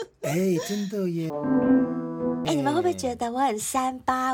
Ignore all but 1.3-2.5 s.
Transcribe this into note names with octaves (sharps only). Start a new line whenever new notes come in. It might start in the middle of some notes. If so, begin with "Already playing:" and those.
Already playing: D3
C4
B3
C4
E3 B3
B3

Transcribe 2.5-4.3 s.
哎、欸，你们会不会觉得我很三八？